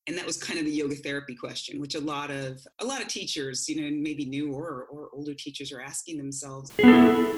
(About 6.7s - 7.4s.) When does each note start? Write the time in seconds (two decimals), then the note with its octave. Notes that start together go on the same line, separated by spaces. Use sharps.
6.79 G#4
6.83 B3
6.88 A4
6.92 E4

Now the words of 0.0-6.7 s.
And that was kind of the yoga therapy question which a lot of a lot of teachers you know maybe new or or older teachers are asking themselves.